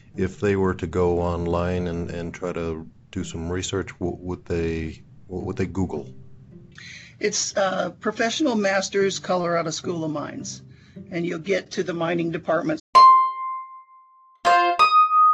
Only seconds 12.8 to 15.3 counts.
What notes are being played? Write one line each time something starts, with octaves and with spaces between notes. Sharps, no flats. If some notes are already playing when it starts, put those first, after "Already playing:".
C6
F4 C5
D#6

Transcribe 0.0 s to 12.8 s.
if they were to go online and, and try to do some research, what would they what would they Google? It's uh, Professional Masters Colorado School of Mines, and you'll get to the mining department.